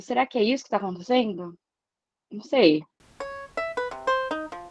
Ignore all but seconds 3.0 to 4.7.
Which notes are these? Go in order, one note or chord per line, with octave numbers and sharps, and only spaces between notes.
C#5
E5
B4
C3
C5
D#4
F3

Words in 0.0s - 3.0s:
Será que é isso que está acontecendo? Não sei.